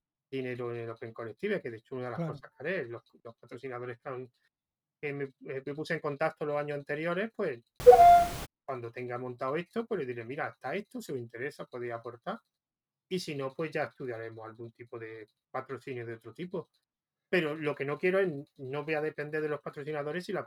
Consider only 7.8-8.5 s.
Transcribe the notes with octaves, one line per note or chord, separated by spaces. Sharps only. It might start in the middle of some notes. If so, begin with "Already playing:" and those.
B4
F#5
F5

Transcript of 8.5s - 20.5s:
cuando tenga montado esto, pues le diré, mira, está esto, si os interesa, podéis aportar y si no, pues ya estudiaremos algún tipo de patrocinio de otro tipo. Pero lo que no quiero es, no voy a depender de los patrocinadores y la